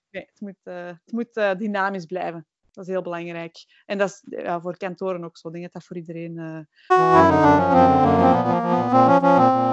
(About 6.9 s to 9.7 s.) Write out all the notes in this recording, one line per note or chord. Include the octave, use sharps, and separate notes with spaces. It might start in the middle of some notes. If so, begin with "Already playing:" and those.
Already playing: F#4
E3
F#2 E4
D3 D#4
F#2 D4
F3 C#4
F#2 C4
D3
F#2 A#3
F3 C4
A#2 B3
F3 A#3
F3
B3
A#2
A#2 C4
F3 C#4
F3 C#4
A#2 C4
A#2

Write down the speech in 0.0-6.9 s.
nee het moet, het moet dynamisch blijven. Dat is heel belangrijk. En dat is ja, voor kantoren ook zo. Ik denk dat dat voor iedereen...